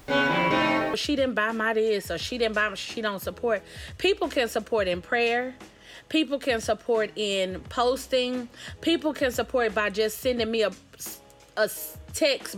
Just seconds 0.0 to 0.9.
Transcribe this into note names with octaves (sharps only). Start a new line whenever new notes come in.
C#3 B3 C#4
F3 G3 E4
C3 A3 D#4